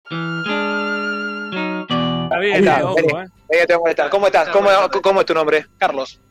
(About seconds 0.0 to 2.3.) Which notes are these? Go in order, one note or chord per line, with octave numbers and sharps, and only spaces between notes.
E3 F6
G#3 D4
F#3 D#4
E2 B2 D5